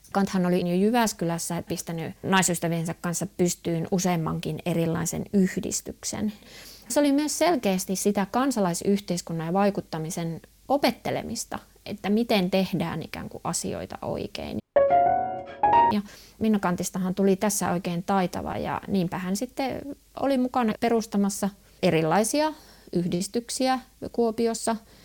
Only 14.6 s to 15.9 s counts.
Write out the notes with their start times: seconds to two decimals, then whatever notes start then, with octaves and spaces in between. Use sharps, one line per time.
14.76 C#5
14.90 F5
15.06 F#5
15.63 G#5
15.73 A#5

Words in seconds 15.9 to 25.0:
Ja Minna Kantistahan tuli tässä oikein taitava ja niinpä hän sitten oli mukana perustamassa erilaisia yhdistyksiä Kuopiossa